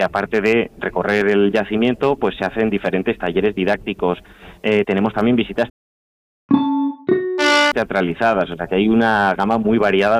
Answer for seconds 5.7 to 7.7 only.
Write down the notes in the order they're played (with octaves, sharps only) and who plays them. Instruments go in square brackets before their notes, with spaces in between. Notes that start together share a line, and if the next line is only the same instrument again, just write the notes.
[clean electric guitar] C#4 A5
F#4
[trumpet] D4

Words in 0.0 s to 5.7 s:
aparte de recorrer el yacimiento, pues se hacen diferentes talleres didácticos. Eh, tenemos también visitas